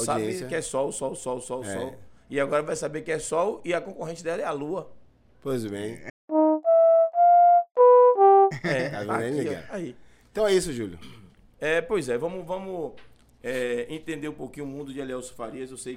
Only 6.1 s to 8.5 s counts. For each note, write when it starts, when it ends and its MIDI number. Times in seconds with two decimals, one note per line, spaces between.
6.32 6.55 63
6.66 7.04 76
7.16 7.58 77
7.78 8.10 71
8.18 8.45 67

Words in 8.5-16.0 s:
É, Tá vendo aí, Miguel? Então é isso, Júlio. É, pois é, vamos, vamos é, entender um pouquinho o mundo de Elielso Farias. Eu sei